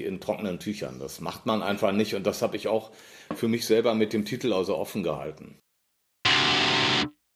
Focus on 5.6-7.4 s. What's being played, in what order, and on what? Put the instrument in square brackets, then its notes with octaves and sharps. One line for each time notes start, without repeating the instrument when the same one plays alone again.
[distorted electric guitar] D2 C3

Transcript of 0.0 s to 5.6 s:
in trockenen Tüchern. Das macht man einfach nicht und das habe ich auch für mich selber mit dem Titel also offen gehalten.